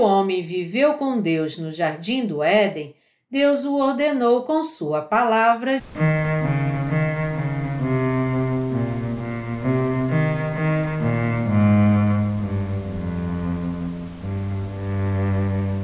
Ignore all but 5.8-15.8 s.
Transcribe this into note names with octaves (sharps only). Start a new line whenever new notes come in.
D#3
C#3
D#3
C#3
C3
A#2
A#2
C3
D#3
D#3
A#2
G#2
G2
F2
G2
G2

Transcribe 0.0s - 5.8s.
homem viveu com Deus no jardim do Éden, Deus o ordenou com sua palavra,